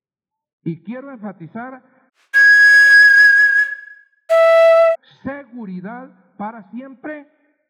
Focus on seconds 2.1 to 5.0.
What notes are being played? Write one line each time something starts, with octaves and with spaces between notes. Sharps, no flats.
G#6
E5